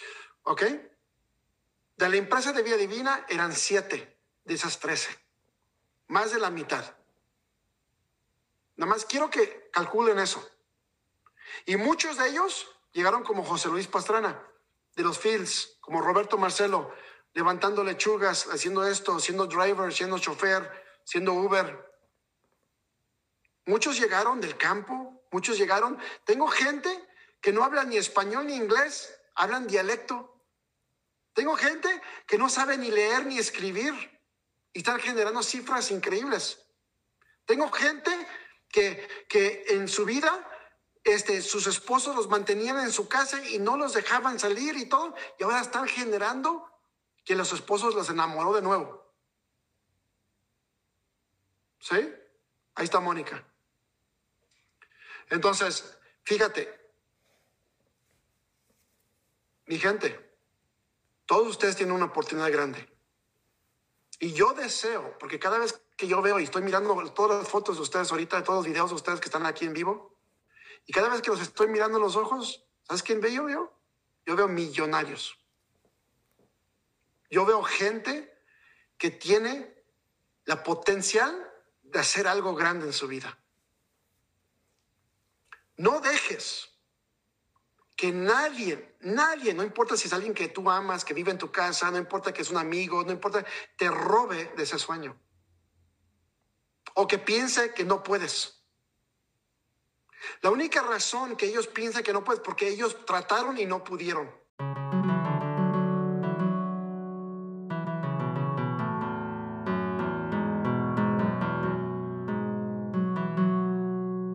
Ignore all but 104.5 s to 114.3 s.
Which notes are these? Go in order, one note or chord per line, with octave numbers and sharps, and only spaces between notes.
C#3
C#3
F#3
F#3
E3
D3
D3
F#3
F#3
E3
F#3
E3
E3
C#3
B2
C#3
B2
A2
E2
F#2
E2
G#2
B2
G#2
F#2
E2
F#2
G#2
F#3
E3
F#3